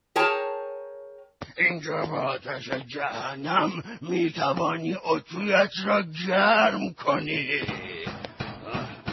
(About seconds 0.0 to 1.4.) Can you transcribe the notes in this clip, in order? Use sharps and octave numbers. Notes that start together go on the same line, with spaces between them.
G#4 A#4 C#5 G5 A5 A#5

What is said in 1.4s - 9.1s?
اینجا با آتش جهنم می توانی اتویت را گرم کنی.